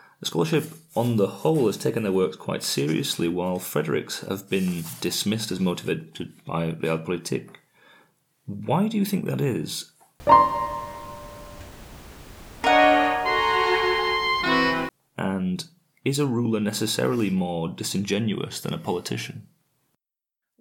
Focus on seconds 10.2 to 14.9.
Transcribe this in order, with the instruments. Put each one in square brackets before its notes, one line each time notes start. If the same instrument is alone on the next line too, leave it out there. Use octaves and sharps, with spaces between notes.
[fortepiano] D5 A#5 C6
[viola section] D4 C#5 D#5 [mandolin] A#4 F#5
[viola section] F#4 G#5 A#5 [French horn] A4 [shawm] C6
[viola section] E3 C4 B4 [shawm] F#4